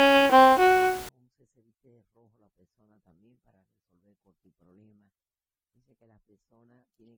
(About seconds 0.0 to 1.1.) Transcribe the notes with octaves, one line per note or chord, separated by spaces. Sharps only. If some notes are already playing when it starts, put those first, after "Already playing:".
Already playing: C#4
C4
F#4